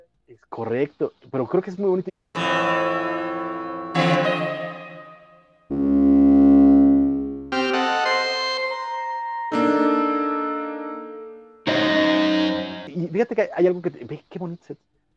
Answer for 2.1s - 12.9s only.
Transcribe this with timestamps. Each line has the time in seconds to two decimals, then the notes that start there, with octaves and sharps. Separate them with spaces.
2.35 F2 A2 E3
3.95 D3 E3 C4
4.24 D#5
5.71 C#2
7.52 C4 G4 F6
7.73 A4 D#5 F#5
8.05 C5 C6
8.71 A#5
9.52 A#3 D4 D#4 A4
11.67 F#2 D#4 C5 D#5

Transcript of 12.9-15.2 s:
Y fíjate que hay algo que, ve qué bonito set.